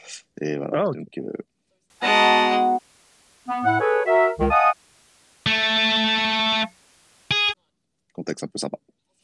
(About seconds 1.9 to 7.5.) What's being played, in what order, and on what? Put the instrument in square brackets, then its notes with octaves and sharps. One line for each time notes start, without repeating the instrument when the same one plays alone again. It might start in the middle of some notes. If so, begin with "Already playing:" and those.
[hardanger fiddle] G#3 F#5 [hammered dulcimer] B3 D#4 F#4 [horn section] A5
[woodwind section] B3
A2 E4 F#5
G#4 A4 B4 C#5
F#4 A#4 E5
C#2 D#3
D#5 F5 F#5 G#5 A5 D#6
[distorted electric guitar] A3
G#4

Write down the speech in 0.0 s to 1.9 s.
Et voilà, Ah donc euh,